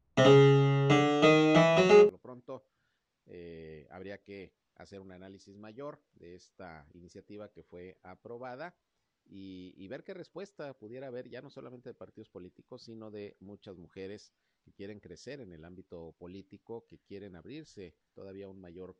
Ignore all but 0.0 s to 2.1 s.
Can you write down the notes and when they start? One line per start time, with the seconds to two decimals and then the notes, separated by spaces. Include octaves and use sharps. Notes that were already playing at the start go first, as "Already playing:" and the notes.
0.18 C3
0.25 C#3
0.90 D3
1.23 D#3
1.55 E3
1.77 F#3
1.89 G#3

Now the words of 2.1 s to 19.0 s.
lo pronto eh, habría que hacer un análisis mayor de esta iniciativa que fue aprobada y, y, ver qué respuesta pudiera haber ya no solamente de partidos políticos, sino de muchas mujeres que quieren crecer en el ámbito político, que quieren abrirse todavía un mayor